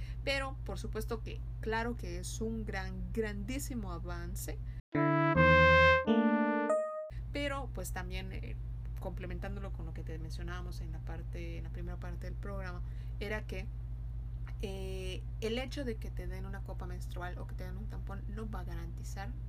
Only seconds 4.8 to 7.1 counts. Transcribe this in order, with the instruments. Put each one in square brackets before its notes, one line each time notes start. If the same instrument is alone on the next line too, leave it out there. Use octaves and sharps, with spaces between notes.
[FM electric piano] D3 [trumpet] E4
[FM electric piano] E2 D#3 [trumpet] C5
[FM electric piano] A3 A#3 [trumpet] D4
[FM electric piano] D#5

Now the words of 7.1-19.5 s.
pero pues también... Eh, complementándolo con lo que te mencionábamos en la parte, en la primera parte del programa, era que eh, el hecho de que te den una copa menstrual o que te den un tampón no va a garantizar